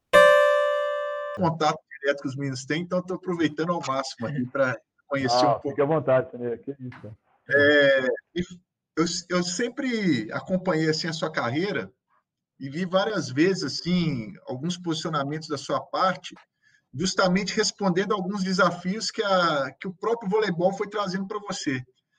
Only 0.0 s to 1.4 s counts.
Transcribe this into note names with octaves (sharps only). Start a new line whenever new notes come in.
C5 D5